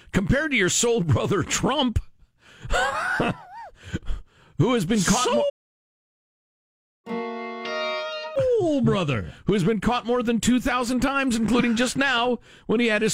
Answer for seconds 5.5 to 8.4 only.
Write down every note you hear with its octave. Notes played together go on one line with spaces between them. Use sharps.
A3 A#3 F#4 F5
A#4 D#5